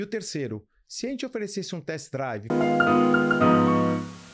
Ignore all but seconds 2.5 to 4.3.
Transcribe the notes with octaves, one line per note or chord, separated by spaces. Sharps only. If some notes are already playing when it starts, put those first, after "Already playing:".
Already playing: D#3 G#3 B3 F4
F5
F6
D#3 G#3 B3 F4 D#6
F6
F6
G#2 F3 B3 D#4 D#6
C#6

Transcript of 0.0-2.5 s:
o terceiro, se a gente oferecesse um test drive